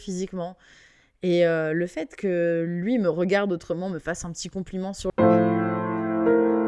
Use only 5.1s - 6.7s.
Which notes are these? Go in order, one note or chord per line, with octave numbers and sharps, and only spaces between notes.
A2 F3 A3 C5
A#4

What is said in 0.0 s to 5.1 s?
physiquement. Et euh, le fait que lui me regarde autrement, me fasse un petit compliment sur